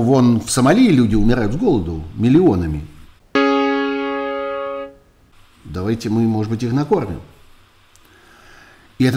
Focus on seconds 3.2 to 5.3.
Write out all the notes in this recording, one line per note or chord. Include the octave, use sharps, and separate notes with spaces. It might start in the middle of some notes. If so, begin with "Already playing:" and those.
C#4 G#4 C#5